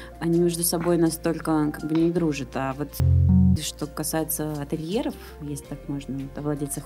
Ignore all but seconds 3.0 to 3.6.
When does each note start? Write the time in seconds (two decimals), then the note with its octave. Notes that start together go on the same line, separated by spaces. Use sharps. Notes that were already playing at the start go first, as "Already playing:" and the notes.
Already playing: F2 C3
3.29 F#3